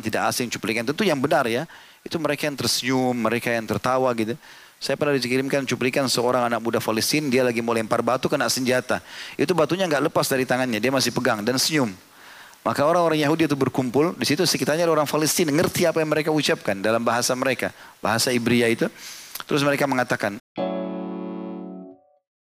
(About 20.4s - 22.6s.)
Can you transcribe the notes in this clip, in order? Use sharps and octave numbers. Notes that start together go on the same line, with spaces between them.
A2 F#3 C#4 F#4 C#5 D5 E5 F#5